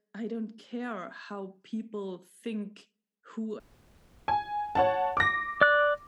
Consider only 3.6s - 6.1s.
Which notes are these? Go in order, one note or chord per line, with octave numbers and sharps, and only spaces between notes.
G#5
C#5 F#5 A5
D6 A#6
D5 F#6